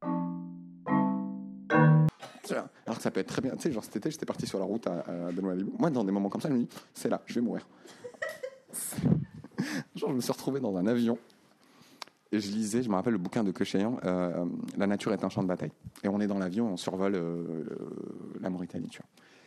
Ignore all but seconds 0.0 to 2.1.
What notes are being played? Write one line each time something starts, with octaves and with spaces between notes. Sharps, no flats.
F3 C4 D#4
D3 G3 C4 D#4
D#3 A#3 D#4 A#4 D5